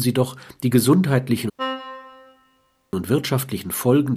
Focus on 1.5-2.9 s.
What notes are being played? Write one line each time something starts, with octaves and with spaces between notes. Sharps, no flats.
C4